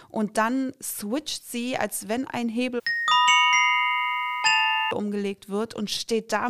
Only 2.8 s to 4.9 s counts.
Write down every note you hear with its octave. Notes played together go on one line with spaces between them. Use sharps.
A#6
B5 D#6
C#7 F7 F#7
C7
A5 A6 E7 F7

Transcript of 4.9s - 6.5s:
umgelegt wird und steht da